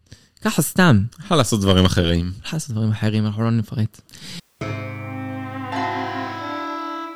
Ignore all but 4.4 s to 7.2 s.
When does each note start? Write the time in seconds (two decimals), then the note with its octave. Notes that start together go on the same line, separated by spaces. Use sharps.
4.61 G#2 C3 E5
5.03 C4
5.72 E4 F#4 F5 A5
6.38 D4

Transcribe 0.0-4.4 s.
ככה סתם. יכול לעשות דברים אחרים. אפשר לעשות דברים אחרים, אנחנו לא נפרט.